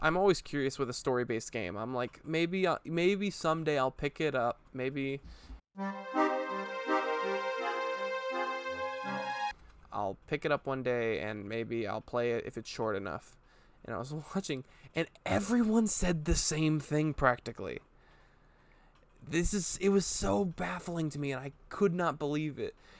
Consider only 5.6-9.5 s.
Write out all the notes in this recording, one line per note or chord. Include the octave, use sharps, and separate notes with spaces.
G3 C5
C4 D#4 G4 C5
G3 A#4
C4 D#4 G4
G3 C5
C4 F4 G#4
G3 C5
C4 F4 G#4
F2 G#5
C3 G3 C#4 A#5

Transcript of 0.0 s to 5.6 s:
I'm always curious with a story-based game. I'm like, maybe, uh, maybe someday I'll pick it up. Maybe